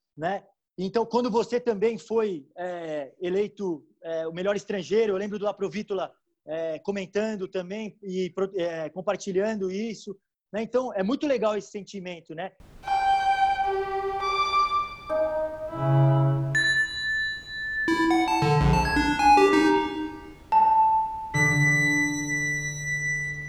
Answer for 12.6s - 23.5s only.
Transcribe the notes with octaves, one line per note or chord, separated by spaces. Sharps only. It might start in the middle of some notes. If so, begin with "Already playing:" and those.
G5
G4
D6
D#4
C#3 E4
A6
E4
F#5
A5
D3
A#1
A5
G#6
D4
G#5
G4
D#4
A5
D3 B6